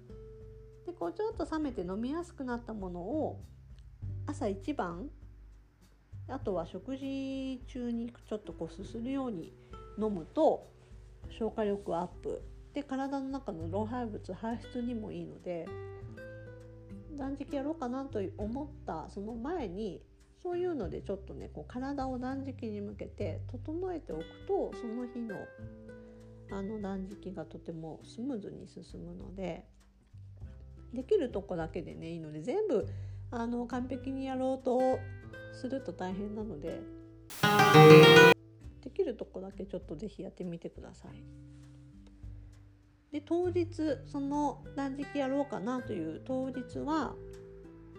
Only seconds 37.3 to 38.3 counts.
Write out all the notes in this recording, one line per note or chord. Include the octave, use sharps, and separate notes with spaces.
G#3
G4
D#3
F3
A#4
B4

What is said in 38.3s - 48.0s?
できるとこだけちょっと是非やってみてください。で当日その断食やろうかなという当日は、